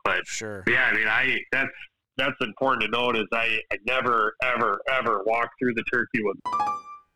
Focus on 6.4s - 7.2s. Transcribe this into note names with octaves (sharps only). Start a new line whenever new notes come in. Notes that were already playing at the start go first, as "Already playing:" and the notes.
B5
D6
G#5
D6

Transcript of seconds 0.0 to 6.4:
But Sure. yeah, I mean, I that's that's important to note is I, I never ever ever walk through the turkey woods